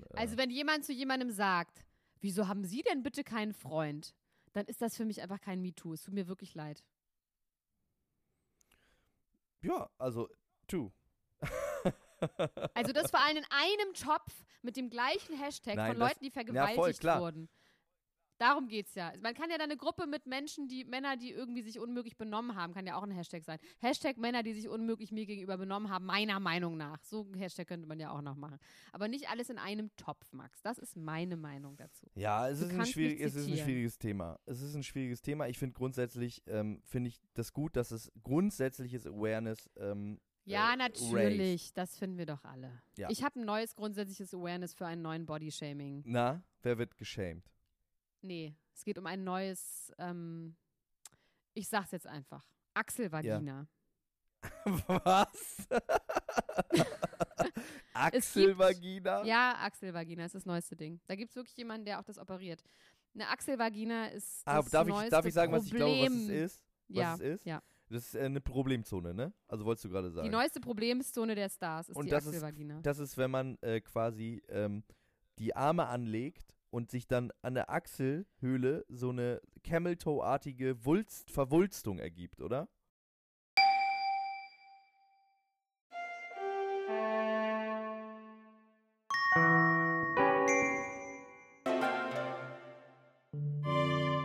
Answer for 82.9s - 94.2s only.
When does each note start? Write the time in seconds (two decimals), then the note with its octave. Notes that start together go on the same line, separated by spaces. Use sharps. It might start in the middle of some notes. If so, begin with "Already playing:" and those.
83.57 G5
85.92 F5
86.34 G4
86.90 A3
89.10 C#6 A#6
89.32 E3 F#5
90.17 C#4 G4 B4
90.48 C7 D7
91.66 C4 F4 F#4 A4 D#5 E5
91.81 A#3 F5 G5 A5
92.11 C3 D5
93.33 D3
93.66 F2 D5 C6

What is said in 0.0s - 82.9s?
Äh, Also wenn jemand zu jemandem sagt, wieso haben Sie denn bitte keinen Freund? Dann ist das für mich einfach kein MeToo. Es tut mir wirklich leid. ja, also, tu. Also das vor allem in einem Topf mit dem gleichen Hashtag Nein, von das- Leuten, die ja, voll, vergewaltigt wurden. Darum geht's ja. Man kann ja da eine Gruppe mit Menschen, die Männer, die irgendwie sich unmöglich benommen haben, kann ja auch ein Hashtag sein. Hashtag Männer, die sich unmöglich mir gegenüber benommen haben, meiner Meinung nach. So ein Hashtag könnte man ja auch noch machen. Aber nicht alles in einem Topf, Max. Das ist meine Meinung dazu. Ja, es ist, ein schwierig, es ist ein schwieriges Thema. Es ist ein schwieriges Thema. Ich finde grundsätzlich, ähm, finde ich das gut, dass es grundsätzliches Awareness ähm, Ja, äh, natürlich. Das finden wir doch alle. Ja. Ich habe ein neues grundsätzliches Awareness für einen neuen Bodyshaming. Na, wer wird geschämt? Nee, es geht um ein neues, ähm, ich sag's jetzt einfach. Achselvagina. Was? Achselvagina? Ja, Achselvagina ist das neueste Ding. Da gibt's wirklich jemanden, der auch das operiert. Eine Achselvagina ist das Ah, darf, ich, neueste darf ich sagen, was ich glaube, was es Problem. ist? Was ja, es ist? ja. Das ist äh, eine Problemzone, ne? Also wolltest du gerade sagen. Die neueste Problemzone der Stars ist Und die das ist- Achselvagina. das ist, wenn man äh, quasi ähm, die Arme anlegt und sich dann an der Achselhöhle so eine Camel-Toe-artige Verwulstung ergibt, oder?